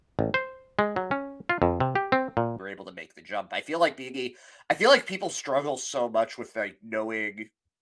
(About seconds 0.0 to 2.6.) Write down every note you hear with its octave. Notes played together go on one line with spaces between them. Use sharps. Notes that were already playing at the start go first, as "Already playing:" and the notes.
A1
C5
G#3
F#3
C#4
F4
F2
C3
G4
C4
A#2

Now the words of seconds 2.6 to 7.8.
were able to make the jump. I feel like being I feel like people struggle so much with like knowing